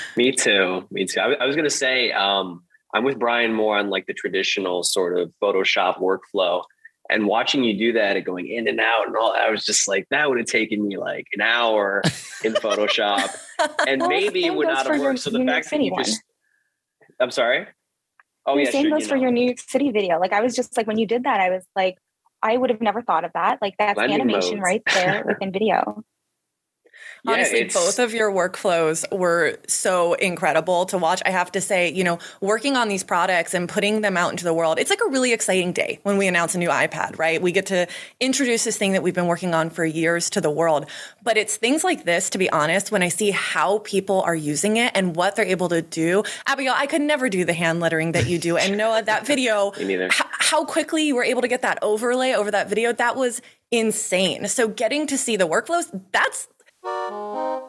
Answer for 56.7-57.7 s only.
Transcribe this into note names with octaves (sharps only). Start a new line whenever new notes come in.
F#4 A#4 D5
G#3
C4 D#4